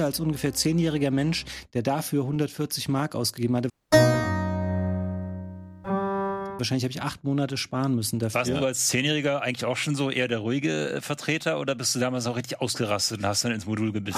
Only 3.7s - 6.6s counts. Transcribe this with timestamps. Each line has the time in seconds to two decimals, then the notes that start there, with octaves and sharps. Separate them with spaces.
3.93 B2 A#3 D#4
4.25 F#2
5.86 G3